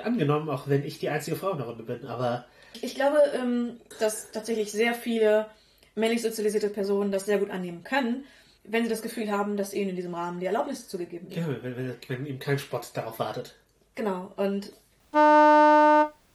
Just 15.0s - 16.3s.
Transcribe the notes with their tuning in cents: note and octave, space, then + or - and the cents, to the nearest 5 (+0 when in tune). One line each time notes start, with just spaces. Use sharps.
D4 +45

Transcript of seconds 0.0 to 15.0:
angenommen, auch wenn ich die einzige Frau in der Runde bin. Aber Ich glaube, ähm, dass tatsächlich sehr viele männlich sozialisierte Personen das sehr gut annehmen können, wenn sie das Gefühl haben, dass ihnen in diesem Rahmen die Erlaubnis zugegeben wird. ja, wenn, wenn, wenn eben kein Spott darauf wartet. Genau. Und